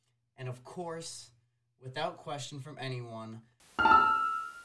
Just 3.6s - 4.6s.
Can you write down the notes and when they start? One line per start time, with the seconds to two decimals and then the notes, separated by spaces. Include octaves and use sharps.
3.79 F6
3.85 A5
3.91 E6